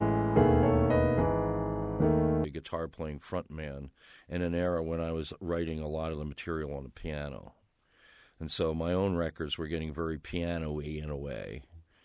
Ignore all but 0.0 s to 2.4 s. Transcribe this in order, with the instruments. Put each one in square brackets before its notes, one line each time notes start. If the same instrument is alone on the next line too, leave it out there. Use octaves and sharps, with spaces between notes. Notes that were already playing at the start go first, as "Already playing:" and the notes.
Already playing: [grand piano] A1 A2 E3 G#3
E1 D#2 D#3 A3 G#4 B4
A4 C#5
B4 D#5
G#1 G#2 E3 G#4 B4
D#2 D#3 A3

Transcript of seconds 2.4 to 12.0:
a guitar playing frontman in an era when I was writing a lot of the material on the piano. and so my own records were getting very piano-y in a way.